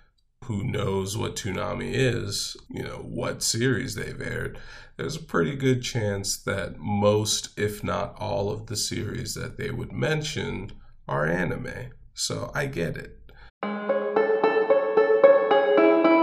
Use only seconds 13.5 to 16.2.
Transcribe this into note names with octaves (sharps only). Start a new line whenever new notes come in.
G#3
C#5
A4
A4
C#5
A4
C#5
G#4
E4
E4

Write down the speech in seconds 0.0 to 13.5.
who knows what Toonami is, you know, what series they've aired, there's a pretty good chance that most, if not all, of the series that they would mention are anime. So I get it.